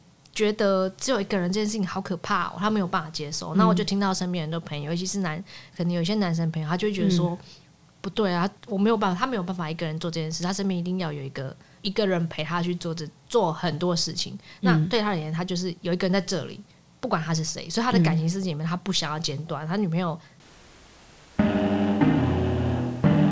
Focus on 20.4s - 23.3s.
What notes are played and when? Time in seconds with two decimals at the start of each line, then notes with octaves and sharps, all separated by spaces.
21.39 G2 G#3
22.01 A#1 D#3 C4 D4
22.15 F2 B2
23.04 D#3 G3 C#4 D4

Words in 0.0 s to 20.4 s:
觉得只有一个人这件事情好可怕，哦他没有办法接受。那我就听到身边很多朋友，尤其是男，可能有些男生朋友，他就会觉得说。不对啊，我没有办法，他没有办法一个人做这件事，他身边一定要有一个一个人陪他去做这做很多事情。那对他而言，他就是有一个人在这里，不管他是谁，所以他的感情世界里面，他不想要间断。他女朋友